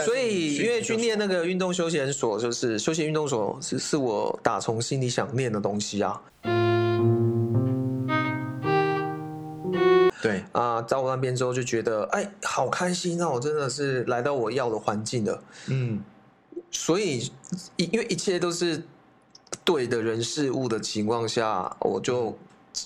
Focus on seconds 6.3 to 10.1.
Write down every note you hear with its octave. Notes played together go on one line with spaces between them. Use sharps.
A2 F4
A#2
C3
D#4
D#3 G4
F#3
F3 F#4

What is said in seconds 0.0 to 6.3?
所以因为去念那个运动休闲所，就是休闲运动所，是是我打从心里想念的东西啊。